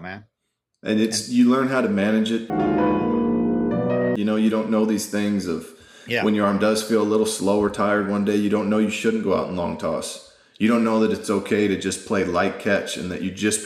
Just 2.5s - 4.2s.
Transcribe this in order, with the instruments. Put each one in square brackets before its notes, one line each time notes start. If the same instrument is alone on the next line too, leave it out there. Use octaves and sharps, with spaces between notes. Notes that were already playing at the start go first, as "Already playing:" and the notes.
Already playing: [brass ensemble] D#2 D3 F3 G#3 D#4 [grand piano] F#4 F5
[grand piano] F4
B4
[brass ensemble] A#1 G#2 F3 A#3
[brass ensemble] B2 F#3 B3 [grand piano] D5
[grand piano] D#5